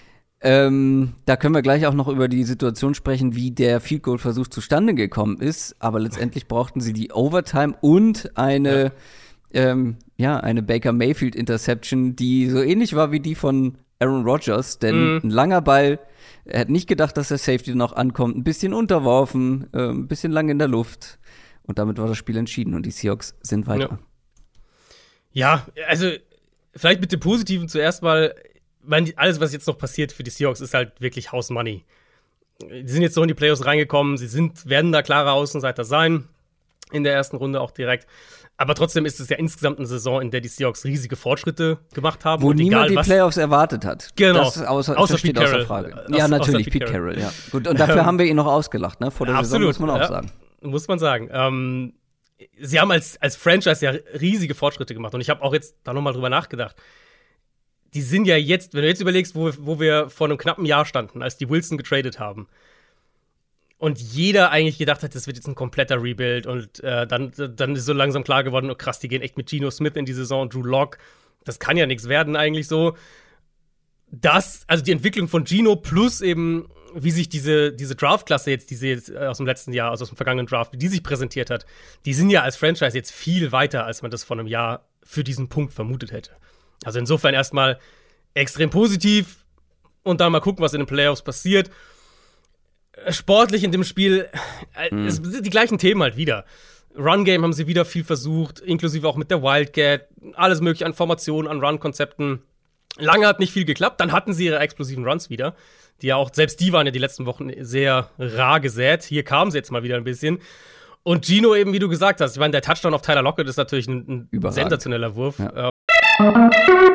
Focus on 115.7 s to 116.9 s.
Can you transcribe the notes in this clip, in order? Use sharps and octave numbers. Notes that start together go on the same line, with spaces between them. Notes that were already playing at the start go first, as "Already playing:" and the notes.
E5
A5
G#3
A#3
E5
F#4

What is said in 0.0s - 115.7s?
Ähm, da können wir gleich auch noch über die Situation sprechen, wie der Field Goal Versuch zustande gekommen ist. Aber letztendlich brauchten sie die Overtime und eine, ja. Ähm, ja, eine Baker Mayfield Interception, die so ähnlich war wie die von Aaron Rodgers, denn mm. ein langer Ball, er hat nicht gedacht, dass der Safety noch ankommt, ein bisschen unterworfen, äh, ein bisschen lang in der Luft und damit war das Spiel entschieden und die Seahawks sind weiter. Ja, ja also vielleicht mit dem Positiven zuerst mal, mein, alles, was jetzt noch passiert für die Seahawks, ist halt wirklich House Money. Die sind jetzt so in die Playoffs reingekommen, sie sind, werden da klare Außenseiter sein, in der ersten Runde auch direkt. Aber trotzdem ist es ja insgesamt eine Saison, in der die Seahawks riesige Fortschritte gemacht haben. Wo niemand die Playoffs erwartet hat. Genau. Das außer, außer steht Pete außer Frage. Aus, ja, natürlich, Pete, Pete Carroll. Carroll. ja. Gut, und dafür haben wir ihn noch ausgelacht, ne? Vor der Absolut, Saison, muss man auch ja, sagen. Muss man sagen. Ähm, sie haben als, als Franchise ja riesige Fortschritte gemacht. Und ich habe auch jetzt da nochmal drüber nachgedacht. die sind ja jetzt, wenn du jetzt überlegst, wo, wo wir vor einem knappen Jahr standen, als die Wilson getradet haben. Und jeder eigentlich gedacht hat, das wird jetzt ein kompletter Rebuild. Und äh, dann, dann ist so langsam klar geworden, oh krass, die gehen echt mit Geno Smith in die Saison, Drew Locke. Das kann ja nichts werden eigentlich so. Das, also die Entwicklung von Gino plus eben, wie sich diese, diese Draft-Klasse jetzt, diese jetzt äh, aus dem letzten Jahr, also aus dem vergangenen Draft, wie die sich präsentiert hat, die sind ja als Franchise jetzt viel weiter, als man das vor einem Jahr für diesen Punkt vermutet hätte. Also insofern erstmal extrem positiv und dann mal gucken, was in den Playoffs passiert. Sportlich in dem Spiel, mhm. es sind die gleichen Themen halt wieder. Run-Game haben sie wieder viel versucht, inklusive auch mit der Wildcat, alles mögliche an Formationen, an Run-Konzepten. Lange hat nicht viel geklappt, dann hatten sie ihre explosiven Runs wieder, die ja auch, selbst die waren ja die letzten Wochen sehr rar gesät. Hier kamen sie jetzt mal wieder ein bisschen. Und Gino eben, wie du gesagt hast, ich meine, der Touchdown auf Tyler Lockett ist natürlich ein, ein sensationeller Wurf. Ja.